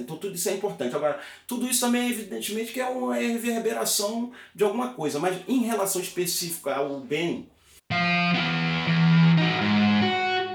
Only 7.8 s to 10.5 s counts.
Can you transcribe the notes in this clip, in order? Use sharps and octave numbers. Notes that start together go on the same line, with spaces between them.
F3 F5
B3 E4
E2 E3
D#4 F#4
G#2
F#4